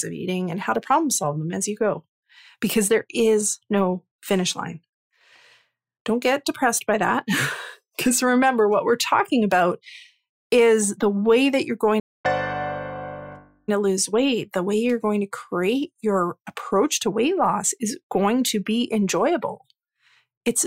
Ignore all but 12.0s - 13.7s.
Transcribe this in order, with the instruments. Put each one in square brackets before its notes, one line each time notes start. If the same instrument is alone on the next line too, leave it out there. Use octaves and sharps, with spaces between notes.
[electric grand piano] G1 C5 D5 F#5 A6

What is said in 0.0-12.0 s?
of eating and how to problem solve them as you go because there is no finish line. Don't get depressed by that. Because remember, what we're talking about is the way that you're going